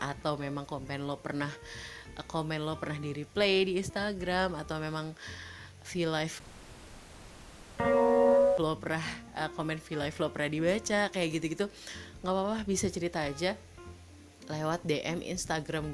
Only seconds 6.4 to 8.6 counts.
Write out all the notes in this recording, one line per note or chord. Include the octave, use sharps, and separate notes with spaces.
A#3 B3 C#5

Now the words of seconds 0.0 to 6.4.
atau memang komen lo pernah uh, komen lo pernah di replay di Instagram atau memang V live